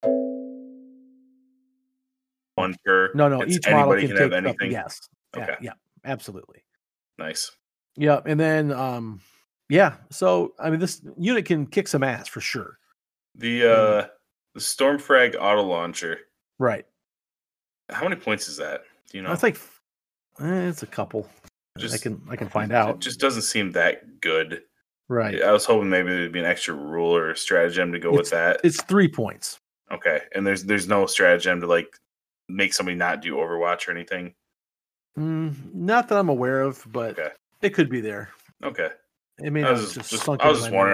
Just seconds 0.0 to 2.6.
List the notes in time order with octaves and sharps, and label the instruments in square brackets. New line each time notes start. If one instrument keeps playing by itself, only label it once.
[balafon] C4 A4 B4 C#5 E5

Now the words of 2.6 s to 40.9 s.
one per. No, no. Each model can, can have up- anything? Yes. Yeah. Okay. Yeah. Absolutely. Nice. Yeah. And then, um, yeah. So I mean, this unit can kick some ass for sure. The uh the Stormfrag auto launcher. Right. How many points is that? Do you know? It's like, eh, it's a couple. I can I can find It out. just doesn't seem that good. Right. I was hoping maybe there'd be an extra rule or stratagem to go with that. It's three points. Okay, and there's there's no stratagem to like make somebody not do Overwatch or anything. Mm, not that I'm aware of, but Okay. it could be there. Okay, It may I was just, just, I was just wondering.